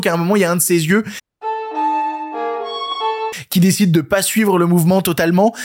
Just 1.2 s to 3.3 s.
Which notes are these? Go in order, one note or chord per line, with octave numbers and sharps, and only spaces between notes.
A4
D#4 A5
A#3 G#4
C#6
A4